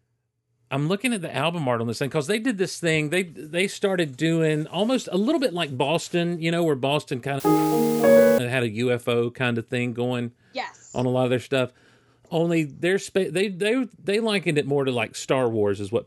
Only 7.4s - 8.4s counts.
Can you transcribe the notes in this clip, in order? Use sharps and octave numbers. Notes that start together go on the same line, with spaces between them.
D#3 G#4
A#3
A#3 C#5
B4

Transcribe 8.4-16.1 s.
of had a UFO kind of thing going Yes. on a lot of their stuff. Only their spa- they they they likened it more to like Star Wars is what